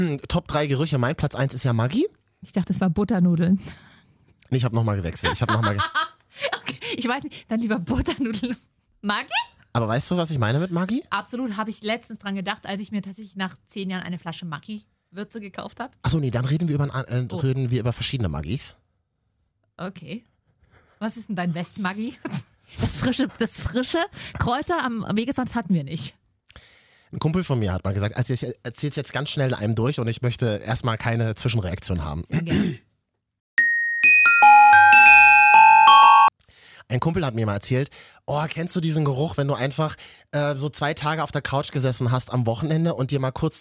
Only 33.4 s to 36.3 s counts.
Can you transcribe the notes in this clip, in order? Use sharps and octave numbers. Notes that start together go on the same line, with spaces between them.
A#6
D#7
F6
G#5
G6
E7
D#7
A5
C#6
A#5